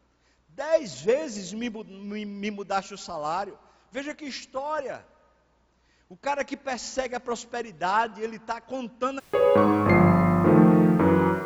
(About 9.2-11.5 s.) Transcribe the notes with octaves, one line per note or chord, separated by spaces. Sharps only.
G#4 B4 C#5
G#2 C#6
G1 F3 C7
D#3 F3 A3
F#2 E3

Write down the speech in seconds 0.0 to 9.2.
Dez vezes me, me, me mudaste o salário. Veja que história. O cara que persegue a prosperidade, ele está contando